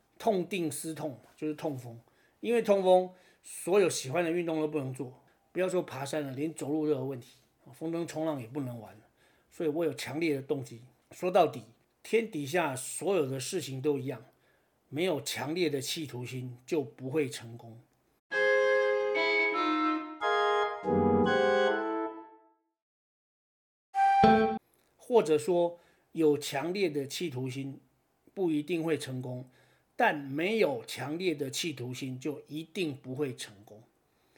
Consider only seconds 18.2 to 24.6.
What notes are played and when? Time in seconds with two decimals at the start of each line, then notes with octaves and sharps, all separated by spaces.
18.32 G#4 C5 G#6
19.15 E4 C#7
19.54 D#4 F4 E6
20.22 G#4 A#4 D#5 F5 C6 G#6
20.85 F#2 D#3 G3 A#3 B3 G#4
21.26 G#3 G4 C5 F#5 F#6 G#6
21.67 E4 A4
23.95 G5
24.24 A3